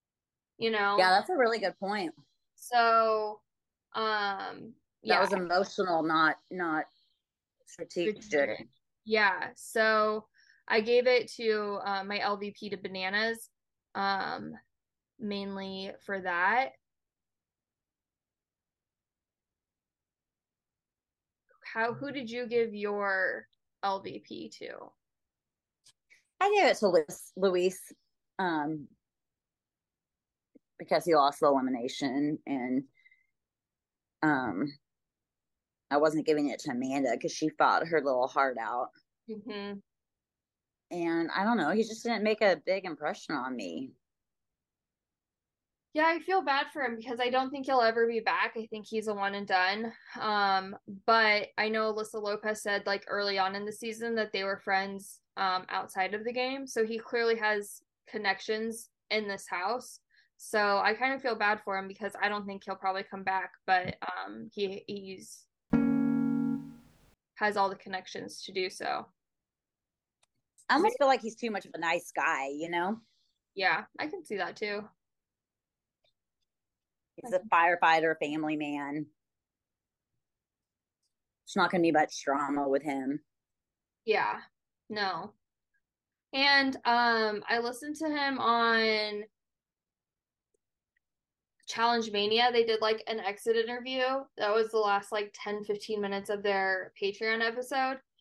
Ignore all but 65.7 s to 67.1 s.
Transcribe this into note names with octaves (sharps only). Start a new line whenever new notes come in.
D#3 A#3 C#4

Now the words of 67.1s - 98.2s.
has all the connections to do so. I almost feel like he's too much of a nice guy, you know? Yeah, I can see that too. He's a firefighter, family man. It's not going to be much drama with him. Yeah, no. And um, I listened to him on Challenge Mania. They did like an exit interview. That was the last like 10, 15 minutes of their Patreon episode.